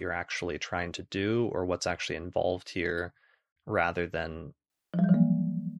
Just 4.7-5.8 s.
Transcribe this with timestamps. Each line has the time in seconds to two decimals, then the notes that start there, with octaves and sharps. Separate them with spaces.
4.94 F3
4.99 G3
5.04 F#3
5.09 E3
5.14 A#3